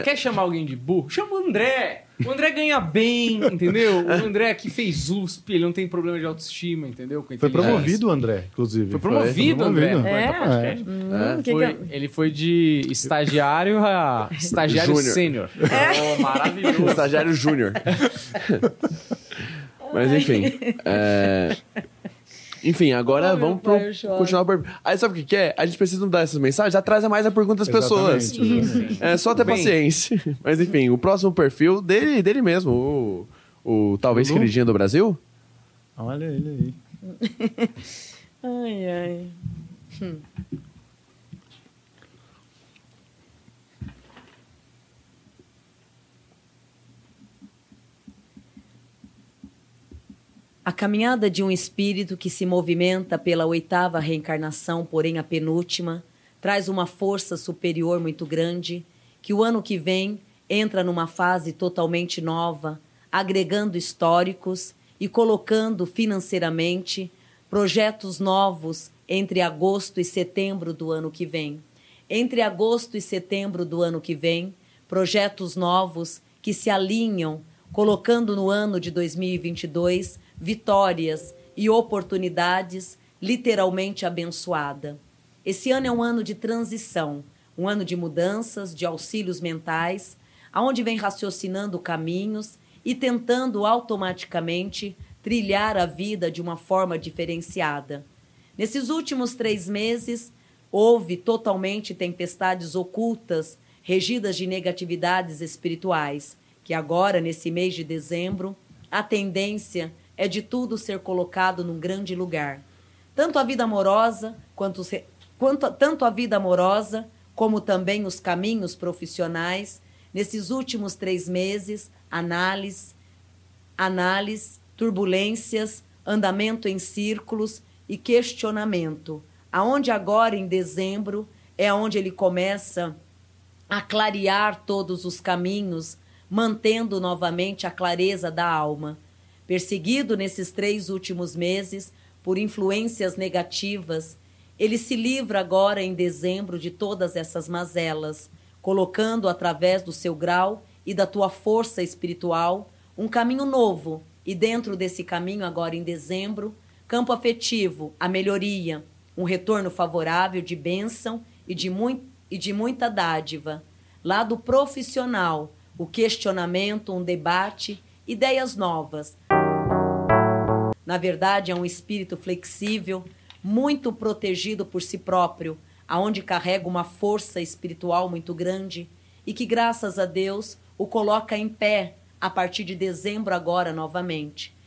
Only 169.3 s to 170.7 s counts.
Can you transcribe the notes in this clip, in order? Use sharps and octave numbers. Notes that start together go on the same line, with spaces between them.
F#2 D#3 F#3 G4
F#2 D#3 F#3
A2 F#3 E4
A2 F#3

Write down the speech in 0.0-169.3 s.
Quer chamar alguém de burro? Chama o André. O André ganha bem, entendeu? O André que fez USP, ele não tem problema de autoestima, entendeu? Com Foi promovido o André, inclusive. Foi promovido, André. promovido. É? Tá. É, que Foi- que é? Ele foi de estagiário a estagiário sênior. Oh, maravilhoso. Estagiário Júnior. Mas enfim. é, Enfim, agora Oh, vamos pro, continuar. Por... Aí sabe o que, que é? A gente precisa mudar essas mensagens, atrasa mais a pergunta das pessoas. Exatamente. É só ter Bem. paciência. Mas enfim, o próximo perfil dele, dele mesmo, o, o talvez Lulu? queridinho do Brasil. Olha ele aí. Ai, ai. A caminhada de um espírito que se movimenta pela oitava reencarnação, porém a penúltima, traz uma força superior muito grande, que o ano que vem entra numa fase totalmente nova, agregando históricos e colocando financeiramente projetos novos entre agosto e setembro do ano que vem. Entre agosto e setembro do ano que vem, projetos novos que se alinham, colocando no ano de 2022 vitórias e oportunidades literalmente abençoada. Esse ano é um ano de transição, um ano de mudanças, de auxílios mentais, aonde vem raciocinando caminhos e tentando automaticamente trilhar a vida de uma forma diferenciada. Nesses últimos três meses, houve totalmente tempestades ocultas, regidas de negatividades espirituais, que agora, nesse mês de dezembro, a tendência é de tudo ser colocado num grande lugar. Tanto a vida amorosa, quanto, quanto tanto a vida amorosa, como também os caminhos profissionais, nesses últimos três meses, análise, análise, turbulências, andamento em círculos e questionamento. Aonde agora em dezembro é onde ele começa a clarear todos os caminhos, mantendo novamente a clareza da alma. Perseguido nesses três últimos meses por influências negativas, ele se livra agora em dezembro de todas essas mazelas, colocando através do seu grau e da tua força espiritual um caminho novo. E dentro desse caminho, agora em dezembro, campo afetivo, a melhoria, um retorno favorável de bênção e de, mui e de muita dádiva. Lado profissional, o questionamento, um debate, ideias novas.